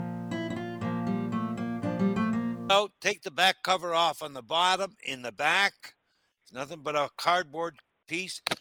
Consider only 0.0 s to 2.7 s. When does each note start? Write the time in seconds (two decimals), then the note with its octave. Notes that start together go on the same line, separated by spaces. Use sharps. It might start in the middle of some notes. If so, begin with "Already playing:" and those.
Already playing: A#2 F3
0.31 E4
0.50 E4
0.56 F4
0.81 A#2 F3 A#3
1.07 G3
1.32 A3
1.57 A#3
1.82 A#2 F3 D4
1.99 G3
2.16 A3
2.33 A#3